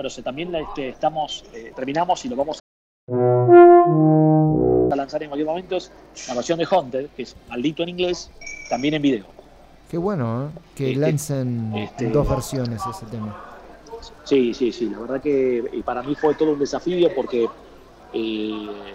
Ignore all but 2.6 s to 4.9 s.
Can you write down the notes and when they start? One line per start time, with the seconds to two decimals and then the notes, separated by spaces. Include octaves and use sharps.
3.09 B2
3.48 F4
3.87 D#3
4.49 B1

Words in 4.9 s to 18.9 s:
a lanzar en cualquier momento, es la versión de Haunted, que es Maldito en inglés, también en video. Qué bueno, ¿eh? Que Este- lancen este- dos versiones ese tema. Sí, sí, sí, la verdad que para mí fue todo un desafío porque eh,